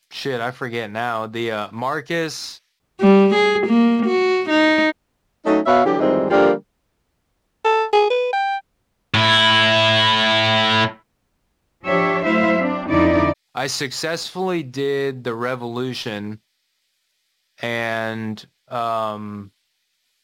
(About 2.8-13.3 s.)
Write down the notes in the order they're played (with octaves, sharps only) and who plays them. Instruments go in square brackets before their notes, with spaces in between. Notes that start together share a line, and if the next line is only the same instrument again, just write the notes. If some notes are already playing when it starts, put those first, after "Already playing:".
[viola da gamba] G3
G#4
A#3
F#4
D#4
[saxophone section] F#3 A3 C#4 D#4
B2 B4 C#5 E5 F5
D3 E3 F#3 G4
F2 G#2 D#3 E3 G3 C4
D3 F3 G3 A#3 G4 A#4
[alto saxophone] A4
G#4
B4
G5
[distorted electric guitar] A2 E4
[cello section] F3 D4 G4 C#5 E5
F#3 A3 E4 C5 E5 F5
C4 D4
F2 D3 D#4 E4 D5